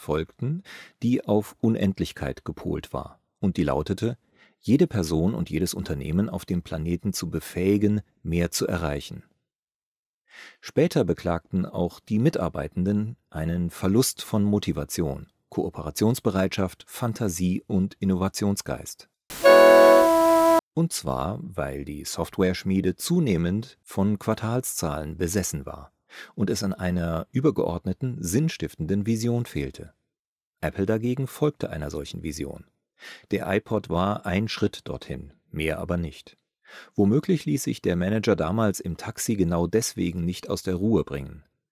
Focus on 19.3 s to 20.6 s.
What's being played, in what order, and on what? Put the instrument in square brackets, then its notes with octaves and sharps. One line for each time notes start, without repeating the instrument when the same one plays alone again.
[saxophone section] G#3 B3 F#4 C#5 [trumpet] E4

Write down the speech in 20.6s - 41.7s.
Und zwar, weil die Software-Schmiede zunehmend von Quartalszahlen besessen war und es an einer übergeordneten, sinnstiftenden Vision fehlte. Apple dagegen folgte einer solchen Vision. Der iPod war ein Schritt dorthin, mehr aber nicht. Womöglich ließ sich der Manager damals im Taxi genau deswegen nicht aus der Ruhe bringen.